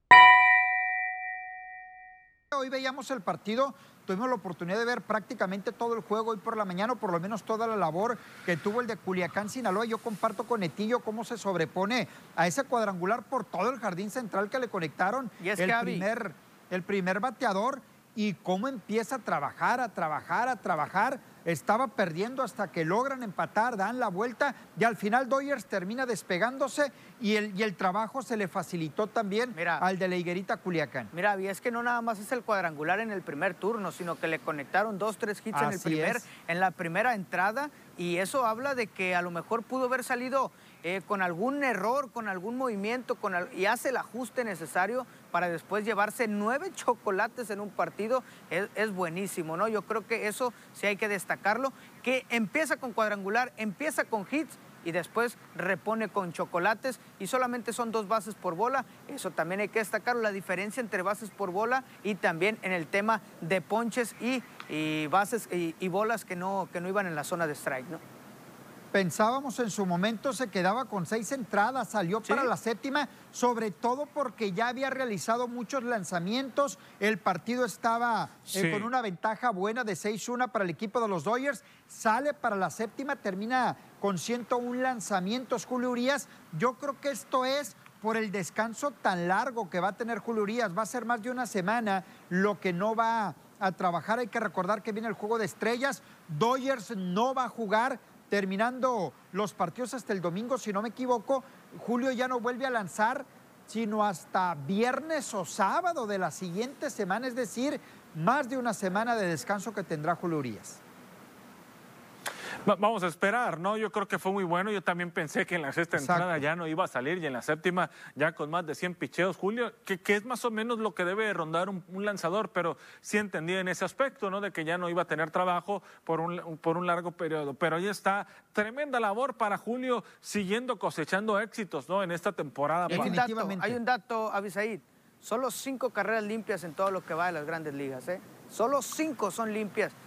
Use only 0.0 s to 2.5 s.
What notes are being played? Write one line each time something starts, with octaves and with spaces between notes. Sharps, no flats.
F#5 B5 A#6 B6 D7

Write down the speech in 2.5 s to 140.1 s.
Hoy veíamos el partido tuvimos la oportunidad de ver prácticamente todo el juego hoy por la mañana, o por lo menos toda la labor que tuvo el de Culiacán, Sinaloa. Yo comparto con Etillo cómo se sobrepone a ese cuadrangular por todo el jardín central que le conectaron. Y es el que, primer el primer bateador y cómo empieza a trabajar, a trabajar, a trabajar. Estaba perdiendo hasta que logran empatar, dan la vuelta y al final Doyers termina despegándose y el, y el trabajo se le facilitó también al de la Higuerita Culiacán. Mira, y es que no nada más es el cuadrangular en el primer turno, sino que le conectaron dos, tres hits en, el primer, en la primera entrada y eso habla de que a lo mejor pudo haber salido eh, con algún error, con algún movimiento con y hace el ajuste necesario para después llevarse nueve chocolates en un partido, es, buenísimo, ¿no? Yo creo que eso sí hay que destacarlo, que empieza con cuadrangular, empieza con hits y después repone con chocolates y solamente son dos bases por bola. Eso también hay que destacarlo, la diferencia entre bases por bola y también en el tema de ponches y, bases y, y, bolas que no, que no iban en la zona de strike, ¿no? Pensábamos en su momento se quedaba con seis entradas, salió para la séptima, sobre todo porque ya había realizado muchos lanzamientos. El partido estaba eh, con una ventaja buena de 6-1 para el equipo de los Dodgers. Sale para la séptima, termina con 101 lanzamientos Julio Urias. Yo creo que esto es por el descanso tan largo que va a tener Julio Urias. Va a ser más de una semana lo que no va a trabajar. Hay que recordar que viene el juego de estrellas. Dodgers no va a jugar terminando los partidos hasta el domingo, si no me equivoco, Julio ya no vuelve a lanzar sino hasta viernes o sábado de la siguiente semana, es decir, más de una semana de descanso que tendrá Julio Urias. Vamos a esperar, ¿no? Yo creo que fue muy bueno. Yo también pensé que en la sexta entrada ya no iba a salir y en la séptima ya con más de 100 picheos. Julio, que, es más o menos lo que debe rondar un, lanzador, pero sí entendí en ese aspecto, ¿no? De que ya no iba a tener trabajo por un, por un largo periodo. Pero ahí está tremenda labor para Julio siguiendo cosechando éxitos, ¿no? En esta temporada. Hay un dato, hay un dato Abisaid. Solo cinco carreras limpias en todo lo que va de las grandes ligas, ¿eh? Solo cinco son limpias.